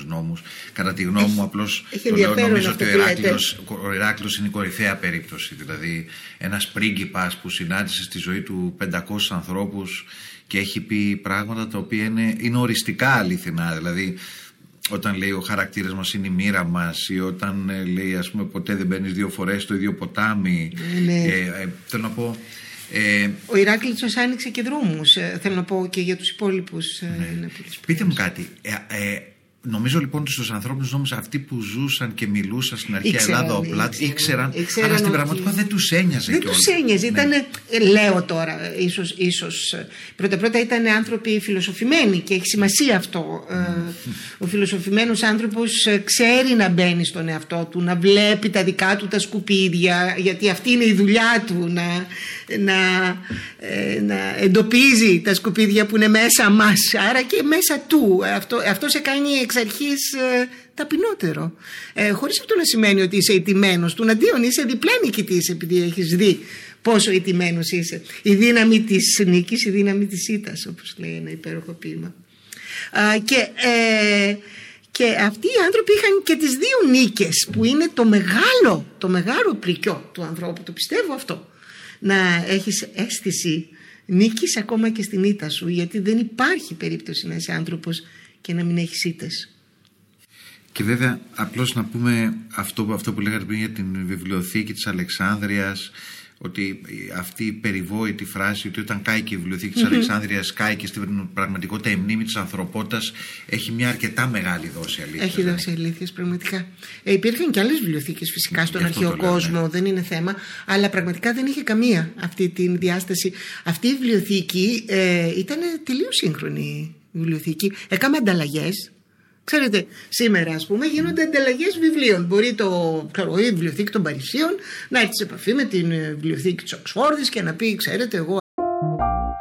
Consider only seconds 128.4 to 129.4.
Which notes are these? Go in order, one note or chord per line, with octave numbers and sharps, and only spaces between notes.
F4 E5
D#3
A#1 F5 G5 D6